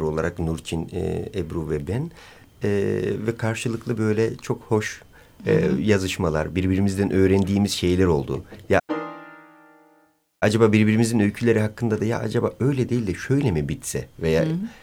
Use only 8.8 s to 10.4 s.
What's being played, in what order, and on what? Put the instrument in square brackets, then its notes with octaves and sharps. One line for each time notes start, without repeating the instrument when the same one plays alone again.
[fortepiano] D#3 E3 D4 A#4 C6 D#6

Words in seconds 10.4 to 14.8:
acaba birbirimizin öyküleri hakkında da ya acaba öyle değil de şöyle mi bitse veya hı hı.